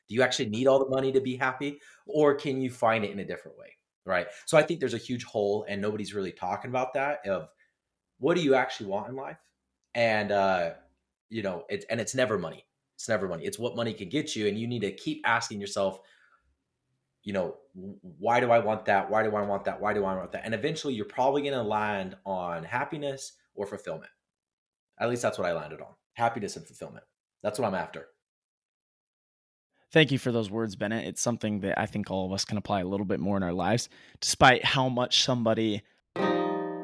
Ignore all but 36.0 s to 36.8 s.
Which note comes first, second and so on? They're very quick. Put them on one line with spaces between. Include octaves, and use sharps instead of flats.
F3 G3 D#4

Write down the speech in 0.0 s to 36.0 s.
Do you actually need all the money to be happy? Or can you find it in a different way? Right. So I think there's a huge hole, and nobody's really talking about that of what do you actually want in life? And, uh, you know, it's, and it's never money it's never money. It's what money can get you. And you need to keep asking yourself, you know, why do I want that? Why do I want that? Why do I want that? And eventually you're probably going to land on happiness or fulfillment. At least that's what I landed on happiness and fulfillment. That's what I'm after. Thank you for those words, Bennett. It's something that I think all of us can apply a little bit more in our lives, despite how much somebody